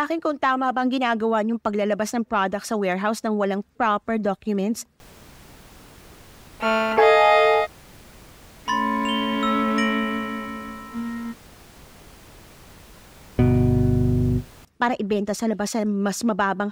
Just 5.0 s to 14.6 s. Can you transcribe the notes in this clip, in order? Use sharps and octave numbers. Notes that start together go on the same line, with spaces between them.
A3 F6
A4 D#5 F5 G#5
A3 C#4 B5 C6 A6
F7 G7
E6
A#6 D7 F#7
A#3
G1 B2